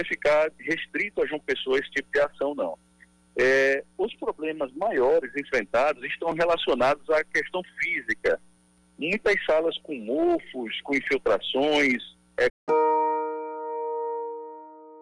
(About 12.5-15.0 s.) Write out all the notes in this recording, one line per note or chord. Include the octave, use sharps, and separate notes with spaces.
D#4 A#4